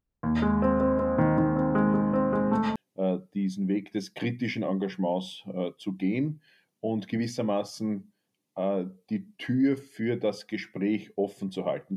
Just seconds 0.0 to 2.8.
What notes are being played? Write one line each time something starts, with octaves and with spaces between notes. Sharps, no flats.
D#2
G#3
C4
C4
C4
D#3
D#3
C4
G#3
G#3
C4
G#3
A3